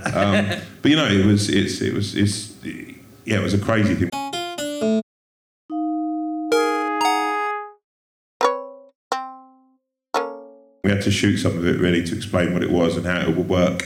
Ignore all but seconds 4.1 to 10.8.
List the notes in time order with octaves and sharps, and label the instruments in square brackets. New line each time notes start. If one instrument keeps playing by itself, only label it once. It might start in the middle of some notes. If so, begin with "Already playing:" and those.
[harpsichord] C#4
F4
D4
A2
[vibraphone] D#4 F5
[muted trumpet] G#4 [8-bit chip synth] A#4
[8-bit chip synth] F#5 A#5
[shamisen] C4 B4 C#5
C4
A#3 C#4 A4